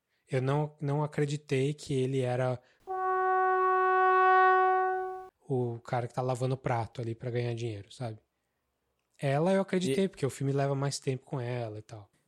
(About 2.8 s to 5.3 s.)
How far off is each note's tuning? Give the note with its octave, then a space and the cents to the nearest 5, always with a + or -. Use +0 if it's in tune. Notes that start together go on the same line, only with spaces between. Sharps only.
F#4 +15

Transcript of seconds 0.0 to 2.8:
Eu não, não acreditei que ele era